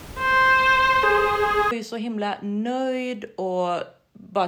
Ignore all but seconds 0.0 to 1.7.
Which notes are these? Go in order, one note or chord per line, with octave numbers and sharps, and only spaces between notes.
C5
G#4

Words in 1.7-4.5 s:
ju så himla nöjd och bara